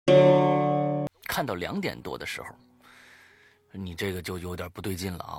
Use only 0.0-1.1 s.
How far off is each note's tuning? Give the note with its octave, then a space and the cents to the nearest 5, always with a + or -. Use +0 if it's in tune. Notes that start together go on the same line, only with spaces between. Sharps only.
D3 +0 F#3 -20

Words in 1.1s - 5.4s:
看到两点多的时候。你这个就有点不对劲了啊！